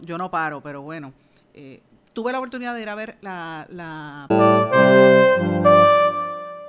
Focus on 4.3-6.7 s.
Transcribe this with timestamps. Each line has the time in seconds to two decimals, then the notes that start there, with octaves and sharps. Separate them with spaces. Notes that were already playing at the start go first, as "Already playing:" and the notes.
Already playing: A2 G3
4.40 D5
4.71 C3 G3 C5
5.33 G2 F3
5.64 D5